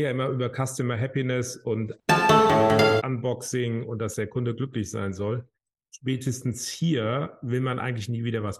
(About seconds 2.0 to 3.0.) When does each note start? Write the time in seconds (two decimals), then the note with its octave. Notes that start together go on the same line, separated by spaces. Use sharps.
2.09 F3 A5
2.29 A3
2.50 A2
2.70 A2
2.79 F5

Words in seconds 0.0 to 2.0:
ja immer über Customer Happiness und